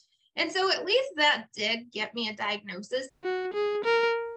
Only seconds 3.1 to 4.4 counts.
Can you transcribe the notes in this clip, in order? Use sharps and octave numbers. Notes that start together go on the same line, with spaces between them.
F#4
G#4
A#4